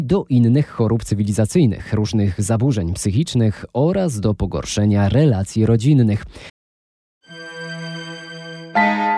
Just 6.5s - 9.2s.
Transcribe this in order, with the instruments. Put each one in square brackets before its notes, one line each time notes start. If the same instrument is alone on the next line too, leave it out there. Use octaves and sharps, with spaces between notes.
[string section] E3 G6
[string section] G#3 D#4 [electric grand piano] F5 A5 B6